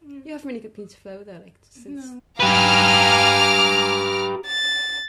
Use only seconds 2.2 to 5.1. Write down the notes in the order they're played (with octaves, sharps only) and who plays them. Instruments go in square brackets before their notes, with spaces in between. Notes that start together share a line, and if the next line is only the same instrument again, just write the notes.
[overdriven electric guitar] G4 B4 [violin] F5 G#5 [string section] A#5 D6 F6
[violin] A6